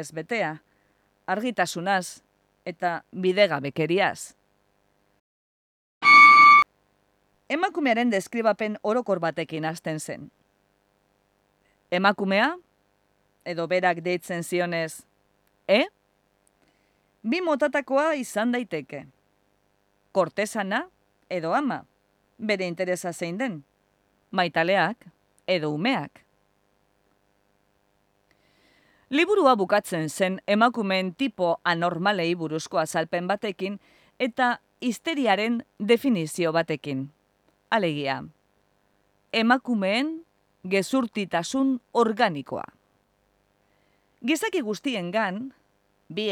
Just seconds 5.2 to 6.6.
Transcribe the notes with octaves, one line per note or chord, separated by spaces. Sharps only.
D6 C#7